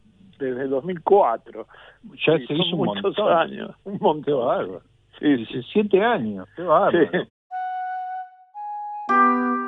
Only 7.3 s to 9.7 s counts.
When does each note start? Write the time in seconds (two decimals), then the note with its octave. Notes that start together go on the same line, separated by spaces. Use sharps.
7.51 F#5
8.54 G#5
9.09 B3 G4